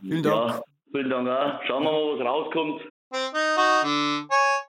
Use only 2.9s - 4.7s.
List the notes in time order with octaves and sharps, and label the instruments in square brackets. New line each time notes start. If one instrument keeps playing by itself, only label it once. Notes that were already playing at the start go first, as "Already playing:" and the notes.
[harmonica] C4
D#4
D#4 F#4
D3
C#5 G#5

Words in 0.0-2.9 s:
Vielen Dank. Ja, vielen Dank auch. Schauen wir mal, was rauskommt.